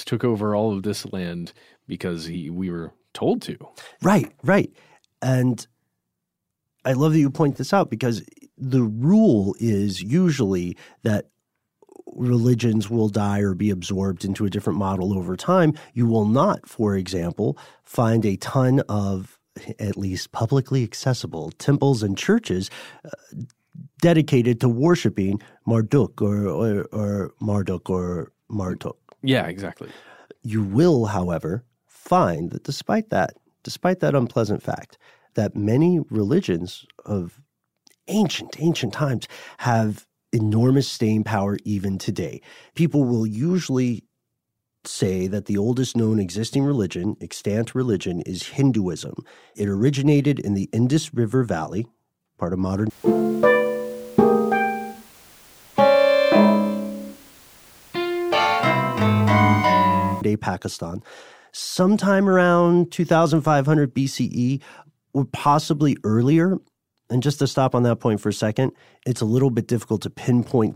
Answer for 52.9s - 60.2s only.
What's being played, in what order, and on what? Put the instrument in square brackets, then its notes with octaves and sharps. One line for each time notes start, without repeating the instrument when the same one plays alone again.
[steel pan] A3 F4 A4
B4 D5
A3 A#3 G4 G#4
G5
[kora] C#4 [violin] C5 D5
[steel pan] G#3 D#4 E4
[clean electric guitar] F4
[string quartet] A4 F5 [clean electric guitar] C#5 G5 [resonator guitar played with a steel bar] D5
[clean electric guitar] C2 [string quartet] B2 [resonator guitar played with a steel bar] C4 E4
[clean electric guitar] G#2 [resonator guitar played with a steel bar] A3 C4
[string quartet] D2 F#5 C6 [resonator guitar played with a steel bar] G2 D#4
[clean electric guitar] G2 B5 [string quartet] F#3 [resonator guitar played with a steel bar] D#4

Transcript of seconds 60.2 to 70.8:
day Pakistan, sometime around 2500 BCE or possibly earlier. And just to stop on that point for a second, it's a little bit difficult to pinpoint